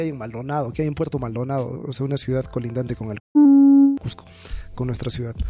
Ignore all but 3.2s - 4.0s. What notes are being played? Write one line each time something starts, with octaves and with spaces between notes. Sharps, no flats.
D4
C#4